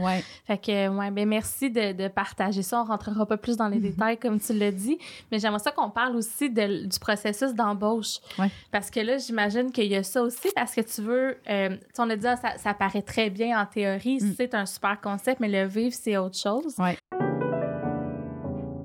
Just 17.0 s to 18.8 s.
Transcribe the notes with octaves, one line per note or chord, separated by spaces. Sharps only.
F#4
C#3 E3 A#3 D4 G4
B4
E5
D5
C#3 E3 A#3 D4 F#5
E2 C#3 G3 C#4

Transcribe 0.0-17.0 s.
Ouais. Fait que, ouais, ben merci de, de partager ça. On rentrera pas plus dans les Mhm. détails comme tu l'as dit, mais j'aimerais ça qu'on parle aussi de- du processus d'embauche. Ouais. Parce que là, j'imagine qu'il y a ça aussi parce que tu veux, euh, on a dit, ah, ça, ça paraît très bien en théorie, Mm. c'est un super concept, mais le vivre, c'est autre chose.